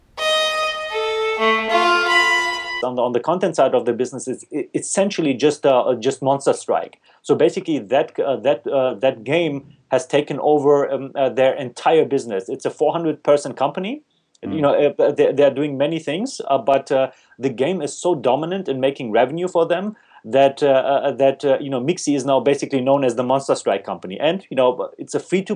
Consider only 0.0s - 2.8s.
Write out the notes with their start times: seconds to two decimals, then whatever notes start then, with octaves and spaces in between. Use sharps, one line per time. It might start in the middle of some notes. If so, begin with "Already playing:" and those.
0.19 D#5
0.91 A4
1.39 A3
1.70 F4
2.08 B5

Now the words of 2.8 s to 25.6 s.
On the, on the content side of the business is essentially just uh, just monster strike. So basically that uh, that uh, that game has taken over um, uh, their entire business. It's a 400 person company. You know uh, they- they're doing many things uh, but uh, the game is so dominant in making revenue for them that uh, uh, that uh, you know Mixi is now basically known as the Monster Strike company, and you know it's a free to